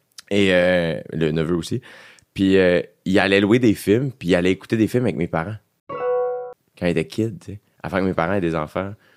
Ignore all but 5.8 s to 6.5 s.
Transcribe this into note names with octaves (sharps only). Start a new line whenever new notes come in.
B4 C#5 F#5 E6 F6